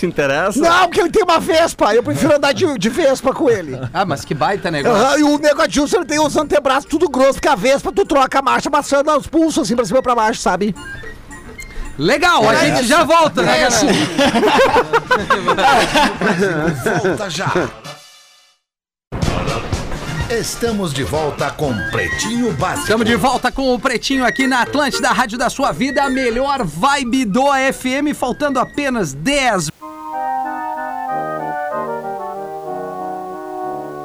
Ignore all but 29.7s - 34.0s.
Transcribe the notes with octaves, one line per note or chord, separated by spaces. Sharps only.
D#4 C6 D#6
C6
C4 G5 A#5
D#4 F#5 A5
C4 F#5 A5
D#2 D#5 G5
D4 D5 F#5
D#2 C5 D#5
A#4 D5
G3 G4 A#4
F#4 A4
D#3 G4
F#2 F#4
D#3
D#3
D2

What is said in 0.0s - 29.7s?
interessa? Não, porque ele tem uma Vespa. Eu prefiro andar de, de Vespa com ele. Ah, mas que baita negócio. Aham, e o nego Adilson ele tem os antebraços tudo grosso, porque a Vespa tu troca a marcha passando os pulsos assim pra cima e pra baixo, sabe? Legal, a gente já volta, né, galera? Volta já. Estamos de volta com Pretinho Básico. Estamos de volta com o Pretinho aqui na Atlântida, Rádio da Sua Vida, a melhor vibe do FM, faltando apenas 10